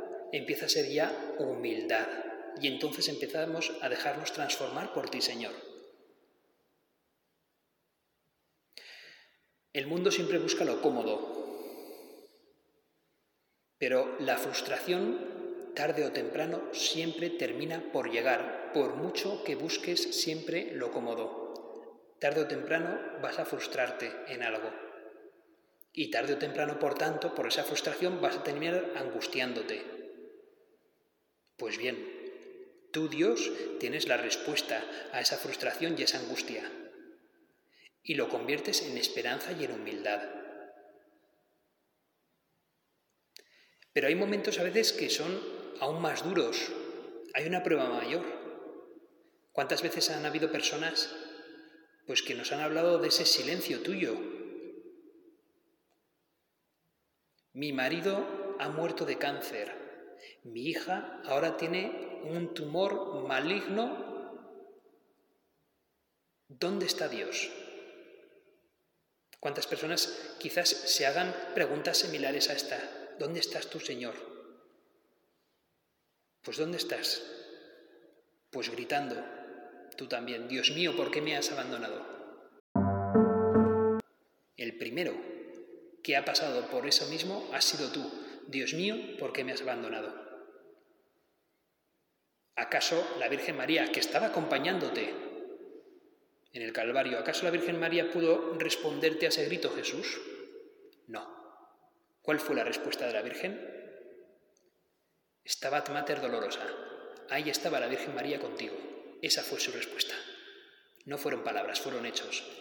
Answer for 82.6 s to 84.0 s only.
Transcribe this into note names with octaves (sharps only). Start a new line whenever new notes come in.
G2
A3
A3